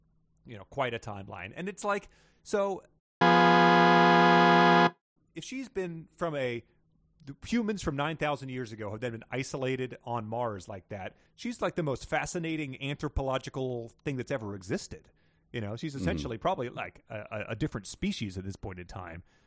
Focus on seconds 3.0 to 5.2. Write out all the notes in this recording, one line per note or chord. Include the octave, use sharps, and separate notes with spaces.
F3 B3 G#4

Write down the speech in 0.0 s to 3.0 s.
you know, quite a timeline. And it's like, so